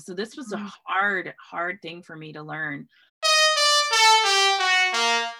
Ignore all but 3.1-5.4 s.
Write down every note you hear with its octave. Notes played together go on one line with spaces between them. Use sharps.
D#5
D5
A4
G4
F#4
A#3